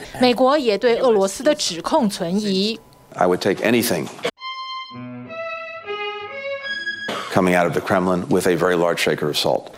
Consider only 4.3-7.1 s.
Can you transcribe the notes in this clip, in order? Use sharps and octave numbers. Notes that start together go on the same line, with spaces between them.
C6
B2
E5
G#4
C#5
G#6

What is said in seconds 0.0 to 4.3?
美国也对俄罗斯的指控存疑。I would take anything